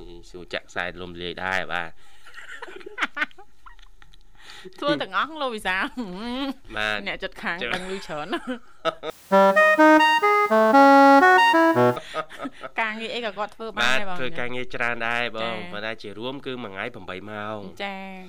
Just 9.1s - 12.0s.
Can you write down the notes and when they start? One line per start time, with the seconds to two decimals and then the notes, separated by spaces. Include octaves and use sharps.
9.32 G3
9.56 D#5
9.78 D#4
10.00 A#5
10.22 G#4
10.51 A3
10.73 C#4
11.21 F#4
11.38 A#5
11.53 E4
11.75 B2